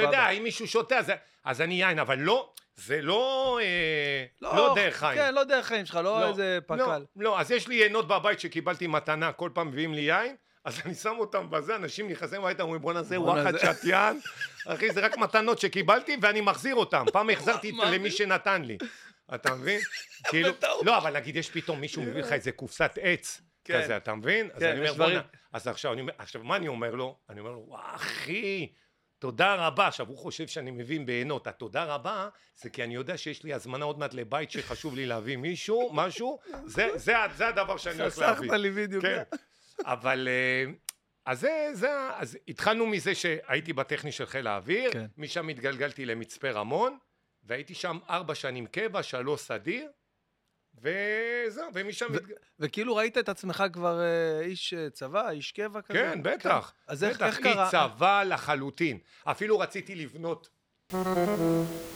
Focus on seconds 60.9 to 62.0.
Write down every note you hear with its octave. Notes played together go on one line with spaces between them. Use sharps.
F#3
F#3
F3
G#3
E3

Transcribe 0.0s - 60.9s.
יודע, אם מישהו שותה, אז- אז אני יין, אבל לא, זה לא, אה, לא דרך חיים. כן, לא דרך חיים שלך, לא איזה פק"ל. לא, לא, אז יש לי יינות בבית שקיבלתי מתנה, כל פעם מביאים לי יין, אז אני שם אותם בזה, אנשים נכנסים הביתה, אומרים בואנה זה וואחד שתיין, אחי זה רק מתנות שקיבלתי ואני מחזיר אותם, פעם החזרתי? למי שנתן לי, אתה מבין? כאילו, לא, אבל נגיד יש פתאום מישהו מביא לך איזה קופסת עץ, כן. כזה, אתה מבין? אז כן, אני אומר. בואנה, אז עכשיו אני עכשיו מה אני אומר לו? אני אומר לו, וואו אחי, תודה רבה. עכשיו, הוא חושב שאני מבין בעינות. התודה רבה, זה כי אני יודע שיש לי הזמנה עוד מעט לבית שחשוב לי להביא מישהו, משהו, זה, זה, זה הדבר שאני הולך להביא. חסכת לי בדיוק. כן. אבל... אה, אז זה, זה, אז התחלנו מזה שהייתי בטכני של חיל האוויר, כן. משם התגלגלתי למצפה רמון, והייתי שם ארבע שנים קבע, שלוש סדיר, וזהו, ומשם... ו- וכאילו ראית את עצמך כבר אה, איש אה, צבא, איש קבע כזה? כן, בטח. אז איך בטח, איך קרה? היא צבא לחלוטין. אפילו רציתי לבנות,